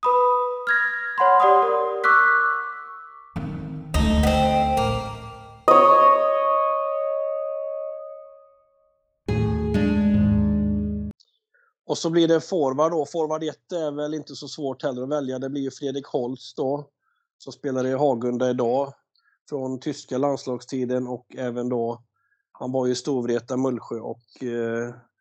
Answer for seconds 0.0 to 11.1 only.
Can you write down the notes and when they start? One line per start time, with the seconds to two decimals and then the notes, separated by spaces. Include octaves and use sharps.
0.03 B4 B5 D#6
0.67 F6 G#6 A#6
1.18 C#5 F#5 B5 C6
1.40 G4 D5 F#5 C6 D#6
1.63 A#4
2.04 C#6 D6 E6 F#6 B6
3.36 D#3 C4
3.94 D2 A3 D#4
4.23 B3 C4
4.77 A1 A#3
5.68 C#5 D#5
9.28 D#2 A2 G#4
9.74 G#3 D4
10.14 D#2 G#2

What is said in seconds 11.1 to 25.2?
Och så blir det forward då. Forward 1 är väl inte så svårt heller att välja. Det blir ju Fredrik Holst då, som spelar i Hagunda idag, från tyska landslagstiden och även då han var ju Storvreta, Mullsjö och eh,